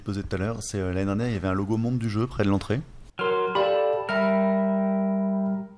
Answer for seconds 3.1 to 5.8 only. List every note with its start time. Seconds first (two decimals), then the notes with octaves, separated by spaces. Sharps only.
3.19 F#3 A#4 C6 F6
3.55 G4 A4 D5 F5 B5
4.09 G3 A#4 E5 B5 F6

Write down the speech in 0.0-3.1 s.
poser tout à l'heure. C'est euh, l'année dernière, il y avait un logo monde du jeu près de l'entrée.